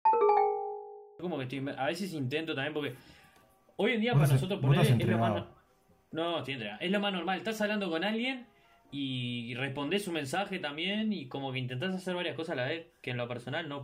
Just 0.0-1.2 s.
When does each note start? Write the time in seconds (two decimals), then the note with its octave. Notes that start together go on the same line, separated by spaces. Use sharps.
0.05 A5
0.13 A#4
0.21 G#4
0.29 G#5
0.37 G5